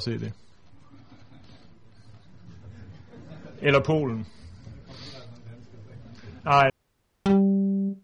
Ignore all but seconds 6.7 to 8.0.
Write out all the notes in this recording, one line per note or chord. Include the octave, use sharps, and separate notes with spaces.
G3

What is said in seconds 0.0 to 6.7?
se det. Eller Polen. Nej,